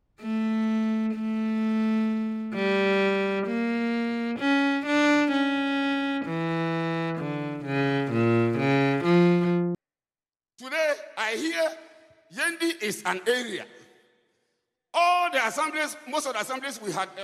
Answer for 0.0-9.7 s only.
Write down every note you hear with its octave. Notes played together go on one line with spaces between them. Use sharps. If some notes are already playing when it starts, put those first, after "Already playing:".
A3
A3
G3
A#3
C#4
D4
C#4
E3
D3
C#3
A#2
C#3
F3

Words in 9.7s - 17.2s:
Today, I hear Yendi is an area. All the assemblies, most of the assemblies we had